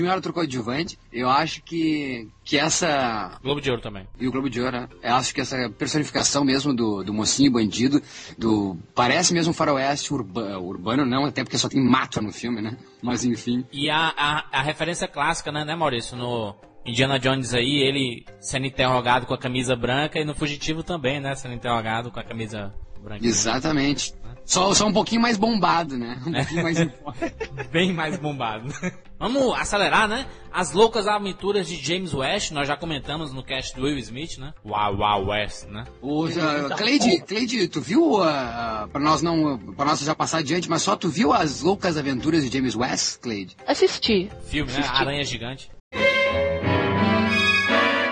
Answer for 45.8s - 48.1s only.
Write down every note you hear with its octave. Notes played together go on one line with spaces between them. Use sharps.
C5 C#5
E2
E2 G2 B2 D#3 G3 C#4
G3 A3 E4 G4
C#6 D#6 G#6
A#3 B3 C#4 E4 D5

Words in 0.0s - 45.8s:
melhor ator coadjuvante. Eu acho que, que essa Globo de Ouro também. e o Globo de Ouro, né? Eu acho que essa personificação mesmo do, do mocinho bandido, do parece mesmo um faroeste urba, urbano, não, até porque só tem mato no filme, né? Mas enfim. E a, a, a referência clássica, né, né, Maurício? No Indiana Jones aí, ele sendo interrogado com a camisa branca e no Fugitivo também, né? Sendo interrogado com a camisa Exatamente. Só, só um pouquinho mais bombado, né? Um pouquinho mais. Bem mais bombado. Vamos acelerar, né? As loucas aventuras de James West, nós já comentamos no cast do Will Smith, né? Wow, wow, West, né? Ô, já- Cleide, Cleide, tu viu, uh, pra nós não, pra nós já passar adiante, mas só tu viu as loucas aventuras de James West, Cleide? Assisti. Filme, né? Aranha Gigante.